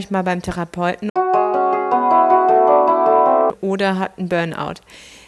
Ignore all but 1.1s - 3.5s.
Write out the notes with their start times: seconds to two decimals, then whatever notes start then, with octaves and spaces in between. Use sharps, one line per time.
1.16 F#4
1.33 G#3
1.54 C#4
1.72 G#4
1.91 B3
2.11 E4
2.30 F#4
2.48 A3
2.67 D4
2.87 E4
3.06 A3
3.26 C4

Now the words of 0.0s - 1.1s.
ich mal beim Therapeuten